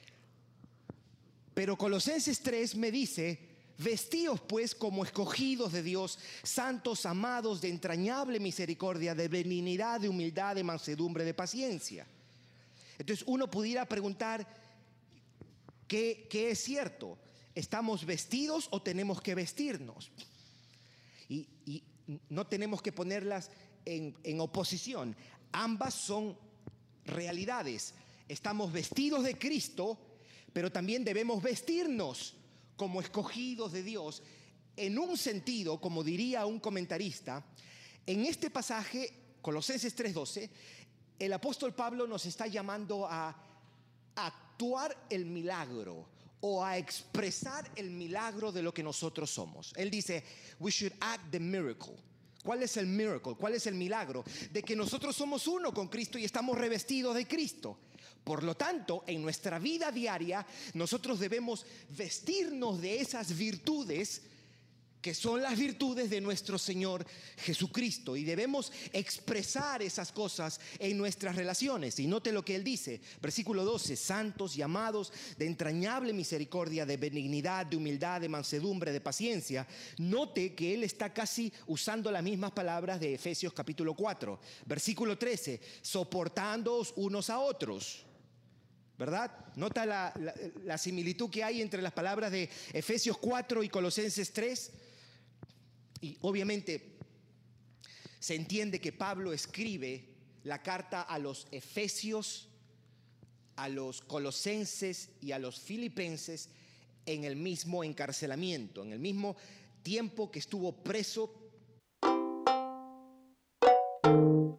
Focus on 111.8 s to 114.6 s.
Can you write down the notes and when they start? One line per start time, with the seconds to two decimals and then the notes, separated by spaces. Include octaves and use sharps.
112.03 C4 E4 G4
112.47 C4
113.62 B4 C#5 F#5
114.04 D#3 C4 A4 F5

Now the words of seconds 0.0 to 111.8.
Pero Colosenses 3 me dice, vestíos pues como escogidos de Dios, santos, amados, de entrañable misericordia, de benignidad, de humildad, de mansedumbre, de paciencia. Entonces uno pudiera preguntar, ¿qué, qué es cierto? ¿Estamos vestidos o tenemos que vestirnos? Y, y no tenemos que ponerlas en, en oposición. Ambas son realidades. Estamos vestidos de Cristo, pero también debemos vestirnos como escogidos de Dios. En un sentido, como diría un comentarista, en este pasaje, Colosenses 3:12, el apóstol Pablo nos está llamando a actuar el milagro o a expresar el milagro de lo que nosotros somos. Él dice, we should act the miracle. ¿Cuál es el miracle? ¿Cuál es el milagro? De que nosotros somos uno con Cristo y estamos revestidos de Cristo. Por lo tanto, en nuestra vida diaria, nosotros debemos vestirnos de esas virtudes que son las virtudes de nuestro Señor Jesucristo. Y debemos expresar esas cosas en nuestras relaciones. Y note lo que Él dice, versículo 12, santos llamados de entrañable misericordia, de benignidad, de humildad, de mansedumbre, de paciencia. Note que Él está casi usando las mismas palabras de Efesios capítulo 4, versículo 13, soportándoos unos a otros. ¿verdad? Nota la, la, la, similitud que hay entre las palabras de Efesios 4 y Colosenses 3. Y obviamente se entiende que Pablo escribe la carta a los Efesios, a los Colosenses y a los Filipenses en el mismo encarcelamiento, en el mismo tiempo que estuvo preso